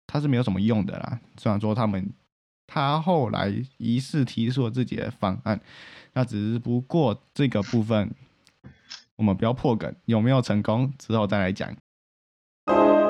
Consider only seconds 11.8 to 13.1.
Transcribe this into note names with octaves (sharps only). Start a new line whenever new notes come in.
G#3 D4 E4 C5 D#6